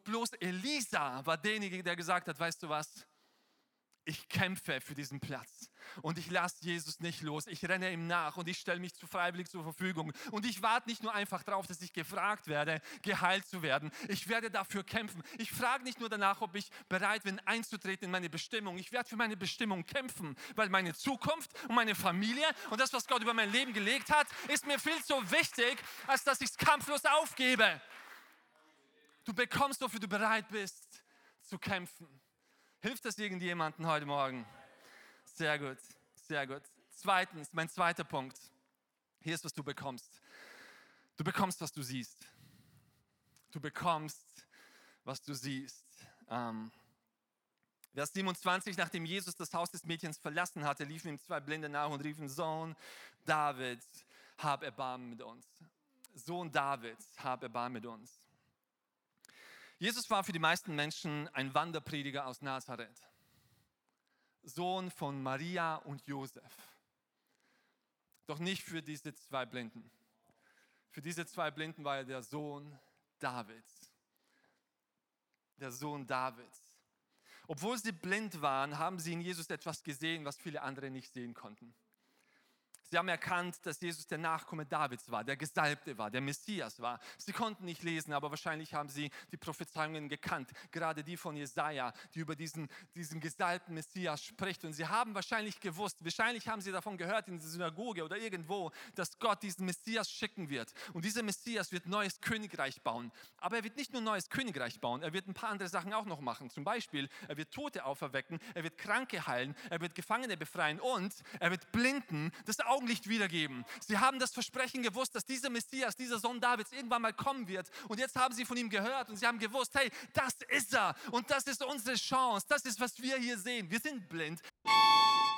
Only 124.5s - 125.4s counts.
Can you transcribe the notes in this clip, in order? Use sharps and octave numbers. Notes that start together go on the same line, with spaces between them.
A5 C#6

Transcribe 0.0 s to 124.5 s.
bloß Elisa war derjenige, der gesagt hat, weißt du was? Ich kämpfe für diesen Platz und ich lasse Jesus nicht los. Ich renne ihm nach und ich stelle mich zu freiwillig zur Verfügung. Und ich warte nicht nur einfach darauf, dass ich gefragt werde, geheilt zu werden. Ich werde dafür kämpfen. Ich frage nicht nur danach, ob ich bereit bin, einzutreten in meine Bestimmung. Ich werde für meine Bestimmung kämpfen, weil meine Zukunft und meine Familie und das, was Gott über mein Leben gelegt hat, ist mir viel zu wichtig, als dass ich es kampflos aufgebe. Du bekommst, wofür du bereit bist, zu kämpfen. Hilft das irgendjemandem heute Morgen? Sehr gut, sehr gut. Zweitens, mein zweiter Punkt. Hier ist, was du bekommst. Du bekommst, was du siehst. Du bekommst, was du siehst. Ähm, Vers 27, nachdem Jesus das Haus des Mädchens verlassen hatte, liefen ihm zwei Blinde nach und riefen, Sohn Davids, hab Erbarmen mit uns. Sohn Davids, hab Erbarmen mit uns. Jesus war für die meisten Menschen ein Wanderprediger aus Nazareth, Sohn von Maria und Josef. Doch nicht für diese zwei Blinden. Für diese zwei Blinden war er der Sohn Davids. Der Sohn Davids. Obwohl sie blind waren, haben sie in Jesus etwas gesehen, was viele andere nicht sehen konnten. Sie haben erkannt, dass Jesus der Nachkomme Davids war, der Gesalbte war, der Messias war. Sie konnten nicht lesen, aber wahrscheinlich haben sie die Prophezeiungen gekannt, gerade die von Jesaja, die über diesen, diesen gesalbten Messias spricht. Und sie haben wahrscheinlich gewusst, wahrscheinlich haben sie davon gehört in der Synagoge oder irgendwo, dass Gott diesen Messias schicken wird. Und dieser Messias wird neues Königreich bauen. Aber er wird nicht nur neues Königreich bauen, er wird ein paar andere Sachen auch noch machen. Zum Beispiel, er wird Tote auferwecken, er wird Kranke heilen, er wird Gefangene befreien und er wird Blinden das Auge Augenlicht wiedergeben. Sie haben das Versprechen gewusst, dass dieser Messias, dieser Sohn Davids irgendwann mal kommen wird. Und jetzt haben sie von ihm gehört und sie haben gewusst, hey, das ist er. Und das ist unsere Chance. Das ist, was wir hier sehen. Wir sind blind,